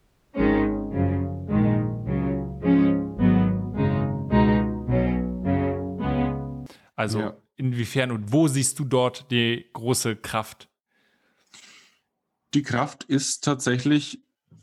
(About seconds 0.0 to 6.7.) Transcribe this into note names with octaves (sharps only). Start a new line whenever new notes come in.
G#1 G#2 D#3 G#3 C#4
F#2 C#3 F3
A#1 G#2 D#3 G#3
C#2 C#3 F#3
G#2 F3 G#3 C#4
G#1 G#2 F#3 B3
G#1 F#2 C#3 G#3 D#4
C#2 B2 G#3 D#4
B1 B2 F#3 C#4
F#2 C#3 F#3
C#2 C#3 G#3 B3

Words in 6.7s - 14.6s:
Also ja. inwiefern und wo siehst du dort die große Kraft? Die Kraft ist tatsächlich,